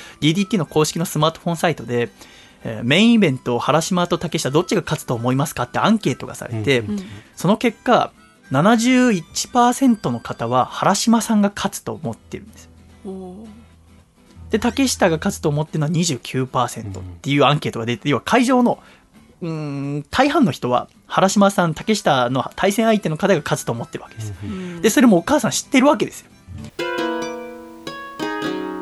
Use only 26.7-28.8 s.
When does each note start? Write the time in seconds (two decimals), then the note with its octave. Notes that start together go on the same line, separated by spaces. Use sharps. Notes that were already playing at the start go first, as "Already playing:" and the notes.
26.79 F4 B4 C5 F5
26.98 A#3 E4 B4
27.22 D6
27.87 C#5
28.19 D#4 G#4
28.42 F#3 C#4 D#4